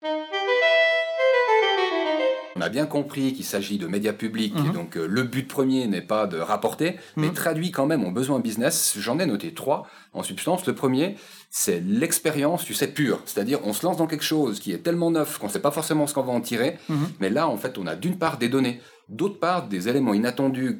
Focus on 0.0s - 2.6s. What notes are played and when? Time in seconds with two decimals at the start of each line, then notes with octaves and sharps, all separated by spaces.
0.04 D#4
0.32 G4
0.47 B4
0.62 E5
1.19 C5
1.33 B4
1.48 A4
1.62 G4
1.77 F#4
1.91 E4
2.05 D#4
2.19 C5